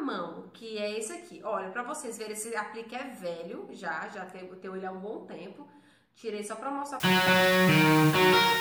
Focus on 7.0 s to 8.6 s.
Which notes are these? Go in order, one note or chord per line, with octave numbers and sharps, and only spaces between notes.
F#3
F#3
D#3
F#3
A#4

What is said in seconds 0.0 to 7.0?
mão, que é esse aqui. Olha, para vocês verem, esse aplique é velho, já, já tenho, tenho ele há um bom tempo. Tirei só para mostrar